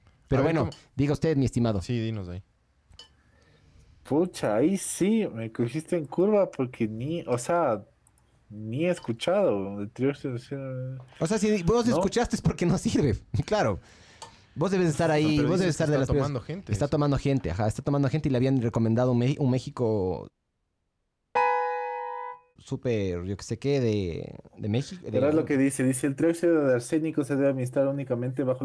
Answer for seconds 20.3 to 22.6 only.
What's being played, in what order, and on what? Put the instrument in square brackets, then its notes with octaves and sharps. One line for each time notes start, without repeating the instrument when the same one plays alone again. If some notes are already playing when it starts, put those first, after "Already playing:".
[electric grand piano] B4 G#5 A#5 B5 D#7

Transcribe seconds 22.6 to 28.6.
súper, yo que sé qué, de, de México. de- Verás lo que dice, dice el trióxido de arsénico se debe administrar únicamente bajo